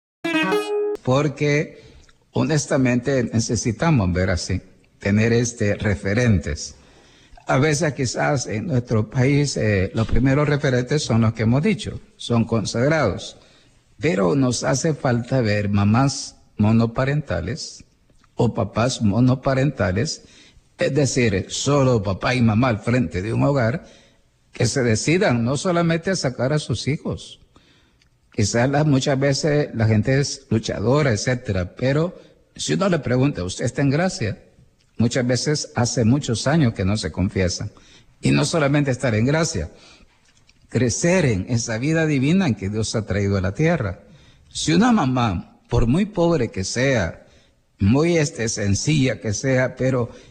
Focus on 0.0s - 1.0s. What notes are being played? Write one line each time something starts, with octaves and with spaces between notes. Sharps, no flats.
E4
D#4
F#3
G#4